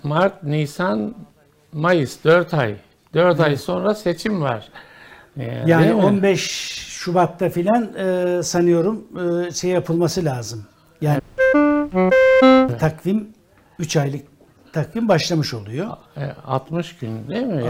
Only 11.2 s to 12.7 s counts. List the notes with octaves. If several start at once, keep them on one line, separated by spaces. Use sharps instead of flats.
C5
D4
F#3
C5
C4